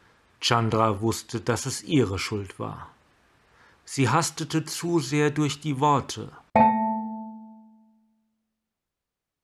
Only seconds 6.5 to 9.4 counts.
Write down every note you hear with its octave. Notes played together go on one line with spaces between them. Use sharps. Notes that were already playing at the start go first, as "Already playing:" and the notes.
A3 A#3 E5 G5 A5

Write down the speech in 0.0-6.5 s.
Chandra wusste, dass es ihre Schuld war. Sie hastete zu sehr durch die Worte,